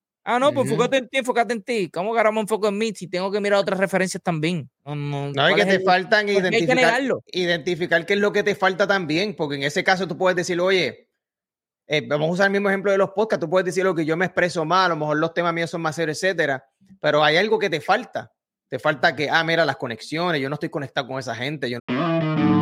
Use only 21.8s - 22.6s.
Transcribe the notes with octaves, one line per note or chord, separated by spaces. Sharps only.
B2
F3
E3
D#3
A2 D3 F#3 A#3 D#4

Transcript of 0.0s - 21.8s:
Ah, no, pues enfócate en ti, enfócate en ti. ¿Cómo que ahora me enfoco en mí si tengo que mirar otras referencias también? No, no, es que te faltan identificar, identificar qué es lo que te falta también, porque en ese caso tú puedes decir, oye, eh, vamos a usar el mismo ejemplo de los podcasts, tú puedes decir lo que yo me expreso mal, a lo mejor los temas míos son más serios, etcétera, pero hay algo que te falta. Te falta que, ah, mira, las conexiones, yo no estoy conectado con esa gente, yo